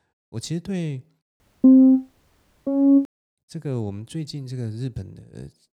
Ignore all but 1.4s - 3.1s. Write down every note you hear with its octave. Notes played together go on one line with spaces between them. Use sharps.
C4
C#4